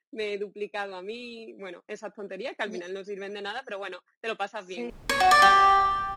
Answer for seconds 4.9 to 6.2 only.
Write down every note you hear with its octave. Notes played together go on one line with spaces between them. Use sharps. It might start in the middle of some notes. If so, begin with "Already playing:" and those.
C#5
F#4
D5
G4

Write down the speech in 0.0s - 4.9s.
me he duplicado a mí, bueno, esas tonterías que al final no sirven de nada, pero bueno, te lo pasas bien.